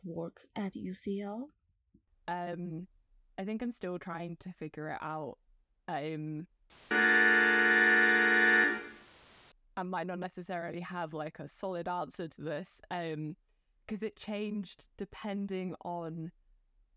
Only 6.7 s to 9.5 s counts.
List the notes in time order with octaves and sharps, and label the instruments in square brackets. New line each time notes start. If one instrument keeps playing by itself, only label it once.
[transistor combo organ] A3 D4 F4 G#4 A#4 F#5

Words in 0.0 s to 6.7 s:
work at UCL? Um, I think I'm still trying to figure it out. Um,